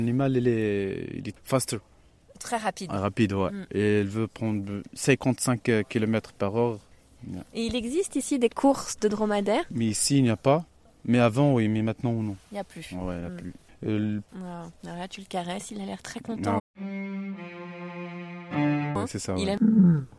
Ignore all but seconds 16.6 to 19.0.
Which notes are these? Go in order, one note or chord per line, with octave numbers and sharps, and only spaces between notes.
G3
F3
D3